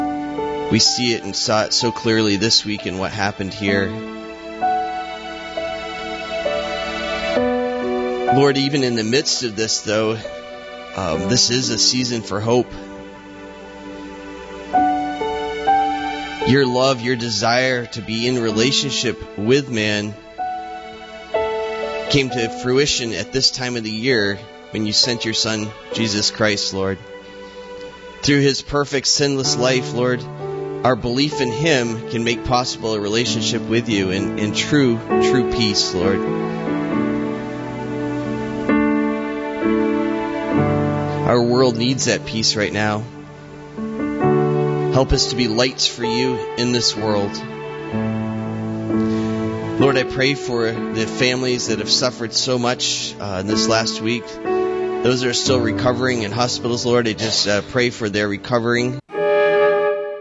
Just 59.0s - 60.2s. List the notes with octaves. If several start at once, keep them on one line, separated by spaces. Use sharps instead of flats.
G#4 D5